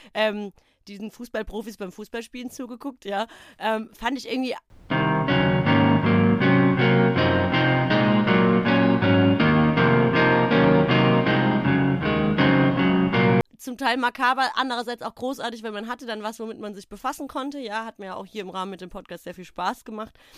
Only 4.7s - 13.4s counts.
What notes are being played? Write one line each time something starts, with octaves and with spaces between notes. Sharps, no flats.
C2 C3 D#3
D#2 C#3 F#3 C#4
G#2 D#3 A#3 C#4
G#2 F#3 A#3
C3 F#3 C#4
C3 F#3 A#3
F#2 F3 C4 D#4
C3 F3 C4 D#4
A#2 G#3 D#4
A#2 F#3 A#3
A#2 F#3 C#4
G#2 F#3 C#4
D#2 D#3 A#3 D#4
F2 C3 F3 A#3
C3 F3 A#3 D#4
D#2 D#3 F#3 A#3 C#4
C3 F#3 A#3 D#4
C2 C3 F3 G#3 D#4
F2 C#3 F#3
D#2 D#3 G#3
F2 C#3 F#3 C4 D#4
C#2 C#3 F#3
C2 A#2 F#3 A#3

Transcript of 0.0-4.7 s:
ähm, diesen Fußballprofis beim Fußballspielen zugeguckt, ja. Ähm, fand ich irgendwie